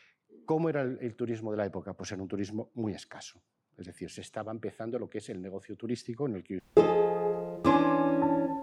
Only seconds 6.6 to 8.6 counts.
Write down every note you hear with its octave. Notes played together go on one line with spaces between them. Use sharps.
F3 G#4 A4 D#5
E3 C#4 D4 G#5 C6 D6
A5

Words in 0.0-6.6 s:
¿cómo era el turismo de la época? Pues era un turismo muy escaso. Es decir, se estaba empezando lo que es el negocio turístico en el que hoy